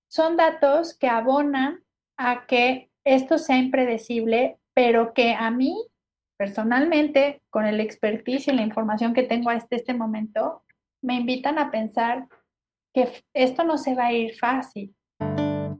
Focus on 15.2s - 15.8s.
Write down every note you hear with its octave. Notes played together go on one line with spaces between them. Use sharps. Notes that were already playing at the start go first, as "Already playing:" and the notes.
Already playing: G2 D3 A3
D4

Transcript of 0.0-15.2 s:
son datos que abonan a que esto sea impredecible, pero que a mí personalmente, con el expertise y la información que tengo hasta este momento, me invitan a pensar que esto no se va a ir fácil